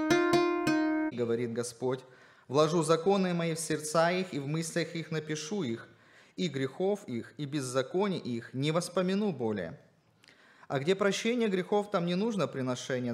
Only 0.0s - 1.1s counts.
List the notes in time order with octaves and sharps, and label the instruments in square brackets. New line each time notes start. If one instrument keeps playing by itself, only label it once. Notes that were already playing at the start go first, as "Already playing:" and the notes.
Already playing: [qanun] D#4
F4
F4
D#4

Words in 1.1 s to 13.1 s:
говорит Господь. Вложу законы мои в сердца их, и в мыслях их напишу их, и грехов их, и беззаконий их не воспомяну более. А где прощение грехов, там не нужно приношения